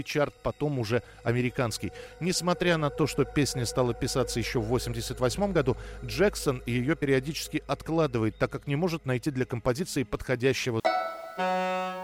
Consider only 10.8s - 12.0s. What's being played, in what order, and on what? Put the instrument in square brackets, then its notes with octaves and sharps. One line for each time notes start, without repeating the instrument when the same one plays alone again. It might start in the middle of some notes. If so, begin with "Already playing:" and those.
[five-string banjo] E5 F#5
[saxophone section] F#3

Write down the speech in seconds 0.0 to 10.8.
чарт, потом уже американский. Несмотря на то, что песня стала писаться еще в 1988 году, Джексон ее периодически откладывает, так как не может найти для композиции подходящего